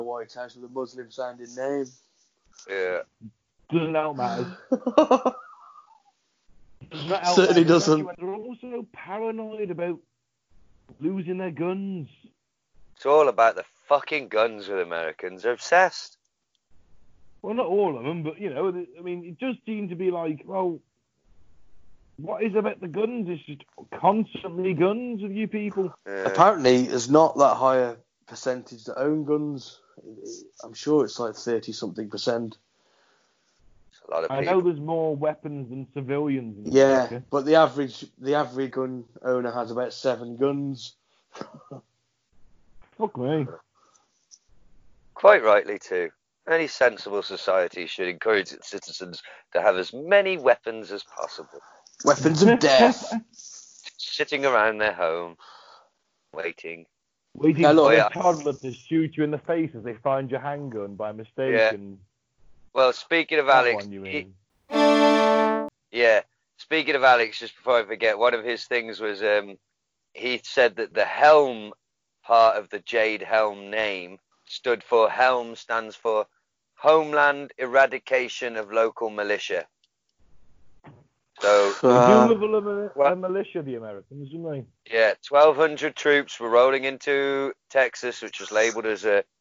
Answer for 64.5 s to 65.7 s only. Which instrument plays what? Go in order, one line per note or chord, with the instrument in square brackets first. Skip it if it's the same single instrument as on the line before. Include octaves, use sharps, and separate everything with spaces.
[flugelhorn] A3 [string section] D4